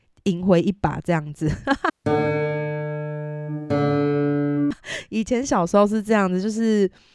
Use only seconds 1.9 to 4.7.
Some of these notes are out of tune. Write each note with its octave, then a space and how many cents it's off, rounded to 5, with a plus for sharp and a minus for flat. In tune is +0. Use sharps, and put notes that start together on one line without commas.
D3 +40
D3 -25